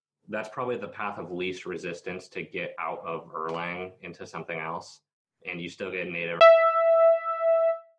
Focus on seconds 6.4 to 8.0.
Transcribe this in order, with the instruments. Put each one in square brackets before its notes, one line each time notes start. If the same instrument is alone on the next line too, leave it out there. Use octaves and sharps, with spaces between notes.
[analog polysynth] E5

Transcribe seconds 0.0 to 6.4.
that's probably the path of least resistance to get out of Erlang into something else. And you still get native